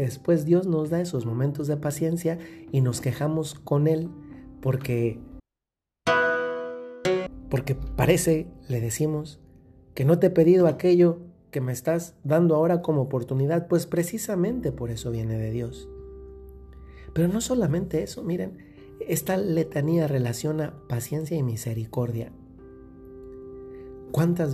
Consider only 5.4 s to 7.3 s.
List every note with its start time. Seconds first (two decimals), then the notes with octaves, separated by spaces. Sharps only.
6.07 B3 E4 F#4
7.05 F#3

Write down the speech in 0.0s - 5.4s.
después Dios nos da esos momentos de paciencia y nos quejamos con Él porque,